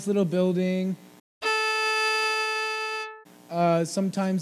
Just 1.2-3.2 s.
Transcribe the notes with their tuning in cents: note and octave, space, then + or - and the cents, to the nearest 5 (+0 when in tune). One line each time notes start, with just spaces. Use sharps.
A4 -15